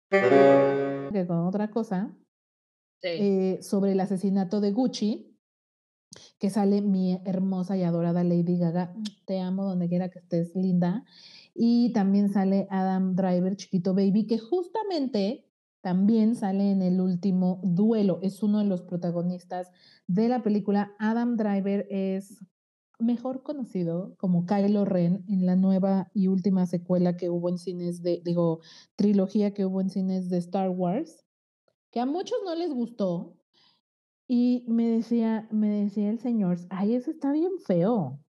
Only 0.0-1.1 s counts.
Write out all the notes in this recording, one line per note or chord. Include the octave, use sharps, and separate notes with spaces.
G3
B2
C#3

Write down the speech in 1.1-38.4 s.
que con otra cosa, eh, sobre el asesinato de Gucci, que sale mi hermosa y adorada Lady Gaga, te amo donde quiera que estés, linda. Y también sale Adam Driver, chiquito baby, que justamente también sale en el último duelo, es uno de los protagonistas de la película. Adam Driver es mejor conocido como Kylo Ren en la nueva y última secuela que hubo en cines de, digo, trilogía que hubo en cines de Star Wars que a muchos no les gustó. Y me decía, me decía el señor, ay, eso está bien feo.